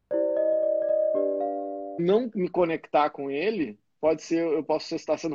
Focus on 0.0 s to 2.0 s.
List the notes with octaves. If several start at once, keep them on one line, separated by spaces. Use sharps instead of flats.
E4 G4 C5 D5
D#5
D#5
D5
D5
D#5
D4 G4 B4 D5
F5